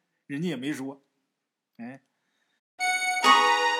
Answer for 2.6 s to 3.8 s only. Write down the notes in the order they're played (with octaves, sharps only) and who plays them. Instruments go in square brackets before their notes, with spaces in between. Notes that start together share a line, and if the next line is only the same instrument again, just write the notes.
[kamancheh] F#5 [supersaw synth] C#7
[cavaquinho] D#4 G#4 C#6 [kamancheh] B4 [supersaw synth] A#5